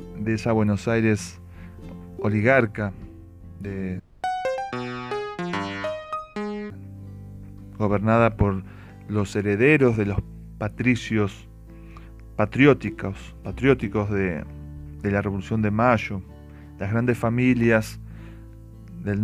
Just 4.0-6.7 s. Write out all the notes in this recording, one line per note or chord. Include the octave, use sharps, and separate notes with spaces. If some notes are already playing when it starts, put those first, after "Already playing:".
F#5
C5
G5
B2
G#4
F3
G2
D#5
D#6
G#3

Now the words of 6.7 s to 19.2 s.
gobernada por los herederos de los patricios patrióticos, patrióticos de, la Revolución de Mayo, las grandes familias del